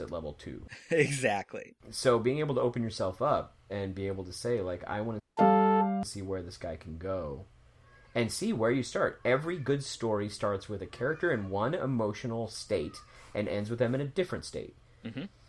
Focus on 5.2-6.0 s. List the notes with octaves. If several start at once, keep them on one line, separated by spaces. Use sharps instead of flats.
G3 A4 F5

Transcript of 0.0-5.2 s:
at level two exactly. so being able to open yourself up and be able to say like i want